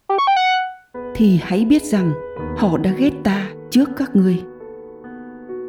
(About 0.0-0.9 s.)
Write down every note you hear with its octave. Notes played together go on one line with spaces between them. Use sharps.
G4
C#6
G5
F#5